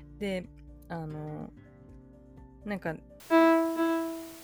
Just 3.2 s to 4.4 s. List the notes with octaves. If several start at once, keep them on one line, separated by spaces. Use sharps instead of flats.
E4
E4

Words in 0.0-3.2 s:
で、あの、なんか